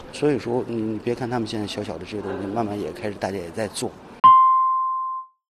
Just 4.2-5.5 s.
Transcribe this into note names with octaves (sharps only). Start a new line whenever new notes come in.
C6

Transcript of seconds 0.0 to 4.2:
所以说，你别看他们现在小小的这些东西，慢慢也开始大家也在做。